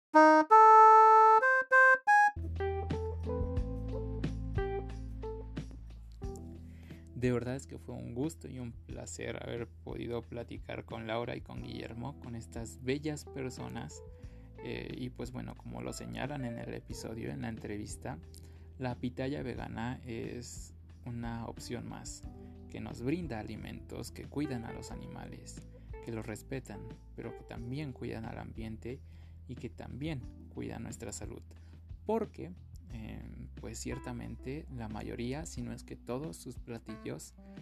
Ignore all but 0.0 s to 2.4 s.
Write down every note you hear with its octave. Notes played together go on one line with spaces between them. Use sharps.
D#4
A4
C5
C5
G#5